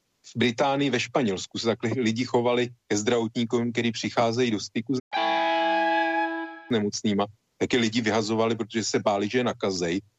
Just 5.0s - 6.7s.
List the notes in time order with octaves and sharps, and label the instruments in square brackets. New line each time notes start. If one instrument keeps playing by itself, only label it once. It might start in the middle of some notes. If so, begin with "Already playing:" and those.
[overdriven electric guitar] E4 G5 [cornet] G#5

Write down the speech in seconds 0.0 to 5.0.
v Británii, ve Španělsku se takhle lidi chovali ke zdravotníkům, kteří přicházejí do styku s